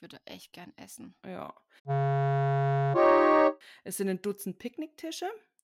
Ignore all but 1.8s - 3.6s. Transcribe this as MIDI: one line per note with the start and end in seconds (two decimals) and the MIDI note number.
1.88 2.92 49
2.95 3.47 63
2.95 3.33 65
2.95 3.47 67
2.95 3.47 73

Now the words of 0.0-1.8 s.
Ich würde echt gern essen. Ja.